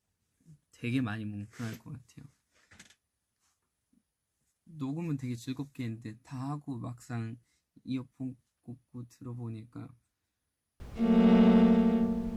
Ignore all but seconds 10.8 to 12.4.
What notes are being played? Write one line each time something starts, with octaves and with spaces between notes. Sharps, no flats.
F#3 A3 A#3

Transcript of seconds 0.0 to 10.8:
되게 많이 뭉클할 것 같아요. 녹음은 되게 즐겁게 했는데 다 하고 막상 이어폰 꽂고 들어보니까